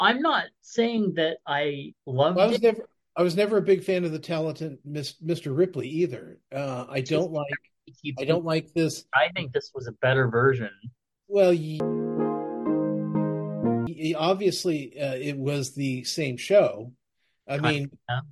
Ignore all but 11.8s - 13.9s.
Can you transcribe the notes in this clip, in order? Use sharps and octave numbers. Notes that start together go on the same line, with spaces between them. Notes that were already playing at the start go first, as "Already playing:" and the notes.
Already playing: D#3 A#3 F4 G#4 C5
D#3 A#3 F4 G#4 C5
D#3 G#3 D#4 C5
D#3 G#3 D#4 C5
A#2 A#3 F4 A#4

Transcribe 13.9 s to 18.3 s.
obviously, uh, it was the same show. I mean, of,